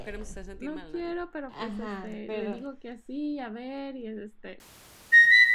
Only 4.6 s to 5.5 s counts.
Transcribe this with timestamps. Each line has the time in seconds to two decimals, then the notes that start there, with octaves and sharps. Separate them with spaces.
5.12 A#6
5.31 B6